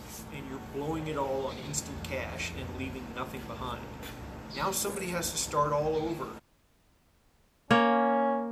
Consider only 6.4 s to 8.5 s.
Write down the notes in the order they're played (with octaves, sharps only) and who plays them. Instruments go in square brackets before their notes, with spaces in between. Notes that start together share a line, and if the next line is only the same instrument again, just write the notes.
[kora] A#3 C#5 [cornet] C#4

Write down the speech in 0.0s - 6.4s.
and you're blowing it all on instant cash and leaving nothing behind. Now somebody has to start all over.